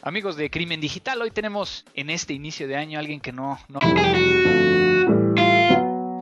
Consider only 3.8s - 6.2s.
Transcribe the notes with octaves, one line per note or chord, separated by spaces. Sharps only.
F1 F2 C3 E3 G3 E4
G#4
G4
F#4
G1 F2 D3 F3 A3
A2 E3 G3
F4
F#3 B3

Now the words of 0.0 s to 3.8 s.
Amigos de Crimen Digital, hoy tenemos en este inicio de año alguien que no, no